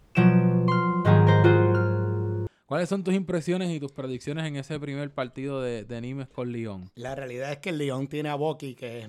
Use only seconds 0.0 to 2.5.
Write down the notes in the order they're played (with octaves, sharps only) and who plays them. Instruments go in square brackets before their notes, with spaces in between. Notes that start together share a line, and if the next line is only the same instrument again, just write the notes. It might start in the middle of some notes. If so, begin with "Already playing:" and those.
[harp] B2 F3 F#3 D7 E7
C6 F6
G#2 D#3 F#3 A#3 G4 G#4
A#4 C5
F4 F#4 G#4 C5
F6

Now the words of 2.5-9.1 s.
cuáles son tus impresiones y tus predicciones en ese primer partido de, de Nimes con Lyon? La realidad es que el León tiene a Boki, que es